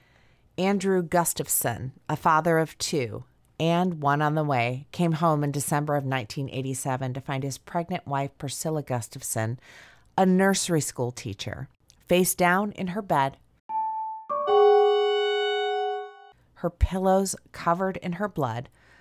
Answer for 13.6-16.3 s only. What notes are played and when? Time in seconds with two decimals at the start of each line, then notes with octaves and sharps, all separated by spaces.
13.69 A5
14.30 D5 C#6 D6
14.47 G#4 F#5 G5 C#6